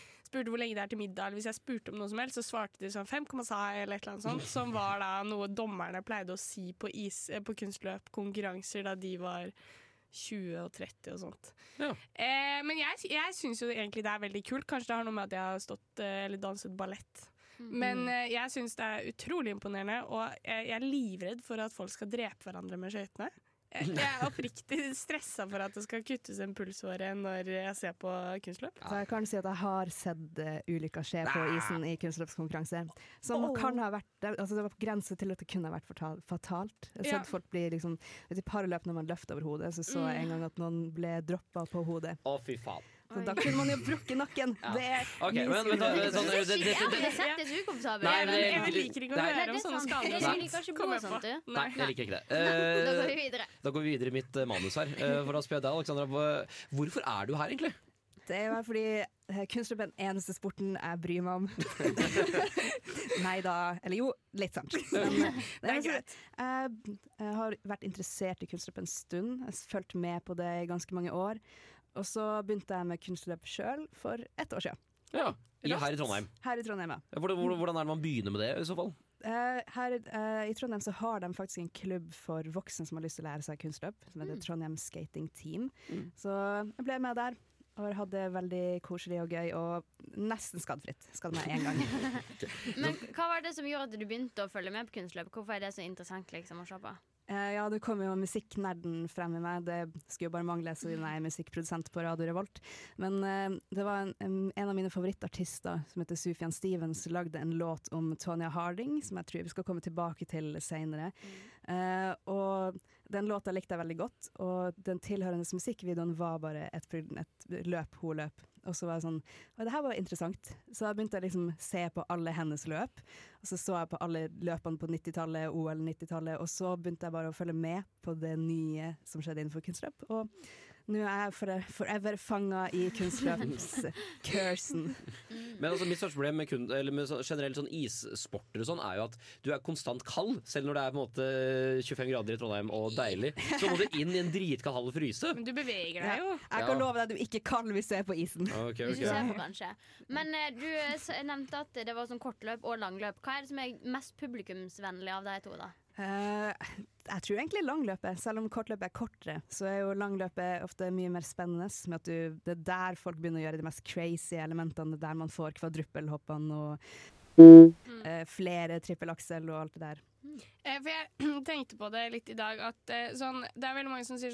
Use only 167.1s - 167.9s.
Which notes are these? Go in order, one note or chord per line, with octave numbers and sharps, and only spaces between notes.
E3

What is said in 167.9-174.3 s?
eh, flere trippelaksel og alt det der. Eh, For jeg tenkte på det litt i dag at eh, sånn, det er veldig mange som sier